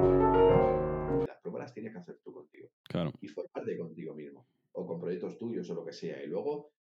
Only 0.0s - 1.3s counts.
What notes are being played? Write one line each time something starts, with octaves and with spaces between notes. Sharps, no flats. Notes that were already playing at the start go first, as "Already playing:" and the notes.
Already playing: F#1 F#2 C#3 F#3 F#4
A4
A#4
D#2 D#3 F#3 C5
C#3 A#4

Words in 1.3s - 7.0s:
Las pruebas las tienes que hacer tú contigo. Claro. Y formarte contigo mismo. O con proyectos tuyos o lo que sea. Y luego